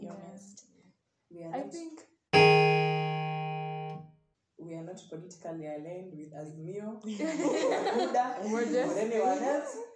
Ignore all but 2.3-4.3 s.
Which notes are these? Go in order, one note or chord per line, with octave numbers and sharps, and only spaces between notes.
D#3 G#4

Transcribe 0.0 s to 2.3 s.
be honest, We are I not- think